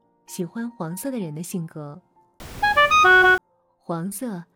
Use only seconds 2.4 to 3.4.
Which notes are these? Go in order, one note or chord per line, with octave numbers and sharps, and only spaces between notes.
G#5
D5
D#6
F#4
F#4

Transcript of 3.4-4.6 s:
黄色。